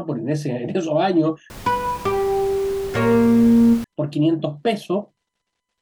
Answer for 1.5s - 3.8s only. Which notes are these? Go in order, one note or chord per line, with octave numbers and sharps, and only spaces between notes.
B4
G4
A#2 A#3 C#5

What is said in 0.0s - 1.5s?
por en, ese, en esos años